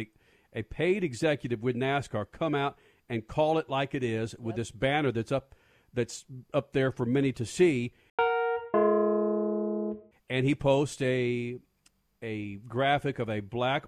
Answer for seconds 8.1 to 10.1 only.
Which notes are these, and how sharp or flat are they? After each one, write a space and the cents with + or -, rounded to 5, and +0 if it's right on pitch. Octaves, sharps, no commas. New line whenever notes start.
A#4 +0 F#5 +0
G#3 +30 F4 -30 A#4 -40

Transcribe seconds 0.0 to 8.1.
a, a paid executive with NASCAR come out and call it like it is with this banner that's up that's up there for many to see.